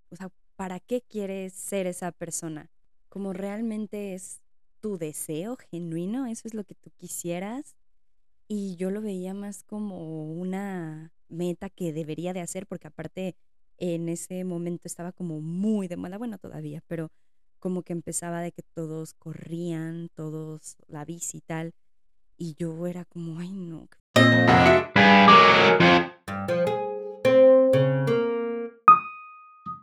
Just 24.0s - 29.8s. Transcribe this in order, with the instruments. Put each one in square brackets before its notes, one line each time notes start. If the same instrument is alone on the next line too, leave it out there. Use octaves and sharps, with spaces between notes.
[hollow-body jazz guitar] A#2 [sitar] C4 [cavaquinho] D#5
[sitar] F2
[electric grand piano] F2 C3 F#5 [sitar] G#3 A#3 D4
[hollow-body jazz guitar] F#4 E5 [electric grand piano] E6 C#7
[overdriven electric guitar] G2 [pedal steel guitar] G#4 B4
[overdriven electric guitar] F#3 G#3 [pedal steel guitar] A#4 D6
[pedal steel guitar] A#4
[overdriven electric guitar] F2 [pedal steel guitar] F4
[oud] G2
F3
G#4
C4
C#3
A#3
[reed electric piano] D#6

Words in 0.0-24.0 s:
o sea, ¿para qué quieres ser esa persona? Como realmente es tu deseo genuino, eso es lo que tú quisieras. Y yo lo veía más como una meta que debería de hacer, porque aparte en ese momento estaba como muy de moda, bueno, todavía, pero como que empezaba de que todos corrían, todos la bici y tal. Y yo era como, ay no, qué